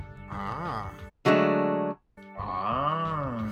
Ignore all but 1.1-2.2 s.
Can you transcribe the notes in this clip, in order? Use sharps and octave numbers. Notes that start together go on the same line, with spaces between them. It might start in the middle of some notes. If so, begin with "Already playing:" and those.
D3 F#3 G#3 A3 D4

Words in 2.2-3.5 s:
Ah.